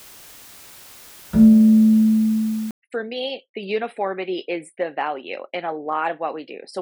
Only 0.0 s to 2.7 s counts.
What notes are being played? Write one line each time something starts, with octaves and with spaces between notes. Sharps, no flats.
G3 A3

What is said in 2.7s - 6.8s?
for me the uniformity is the value in a lot of what we do so